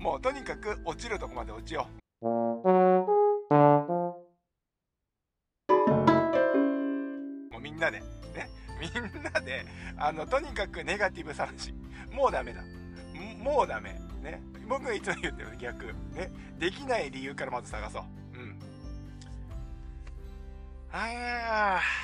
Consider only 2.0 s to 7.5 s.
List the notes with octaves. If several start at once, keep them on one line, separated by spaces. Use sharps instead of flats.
A#2
F#3
G#4
D3
F3
D#4 F#4 G#4 D5 B5
F#1 A3 D#5
E4
C5 D5
C#4 G4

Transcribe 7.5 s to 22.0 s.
もうみんなで。ね。みんなで、あの、とにかくネガティブ探し。もうダメだ。もうダメ。ね。僕がいつも言ってる逆。ね。できない理由からまず探そう。うん。あや